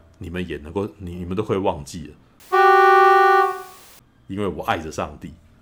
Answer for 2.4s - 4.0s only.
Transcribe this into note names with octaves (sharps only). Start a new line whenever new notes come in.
F#4 G4